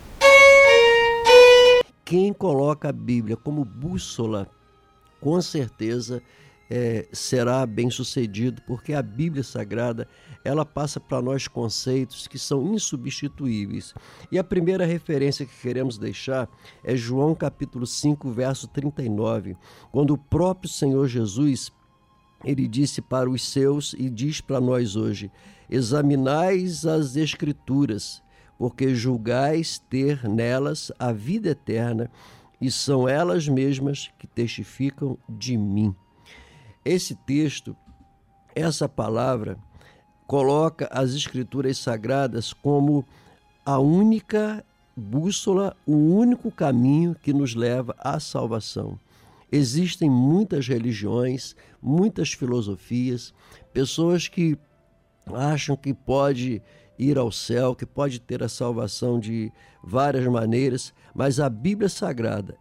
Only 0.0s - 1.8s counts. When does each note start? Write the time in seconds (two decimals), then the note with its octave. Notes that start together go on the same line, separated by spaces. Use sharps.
0.21 C#5
0.66 A#4
1.25 B4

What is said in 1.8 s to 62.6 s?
quem coloca a Bíblia como bússola, com certeza é, será bem sucedido, porque a Bíblia Sagrada ela passa para nós conceitos que são insubstituíveis. E a primeira referência que queremos deixar é João capítulo 5, verso 39, quando o próprio Senhor Jesus ele disse para os seus e diz para nós hoje: examinais as Escrituras, porque julgais ter nelas a vida eterna, e são elas mesmas que testificam de mim. Esse texto, essa palavra, coloca as Escrituras sagradas como a única bússola, o único caminho que nos leva à salvação. Existem muitas religiões, muitas filosofias, pessoas que acham que pode ir ao céu, que pode ter a salvação de várias maneiras, mas a Bíblia Sagrada,